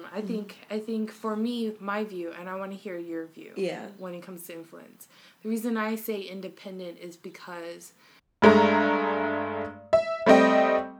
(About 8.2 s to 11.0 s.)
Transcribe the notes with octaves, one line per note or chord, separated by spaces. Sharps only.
G2 G#3 A3 A#5
E5
G3 A3 C4 D#5 G5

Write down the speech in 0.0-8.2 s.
Mm-hmm. I think I think for me, my view, and I want to hear your view. Yeah. When it comes to influence, the reason I say independent is because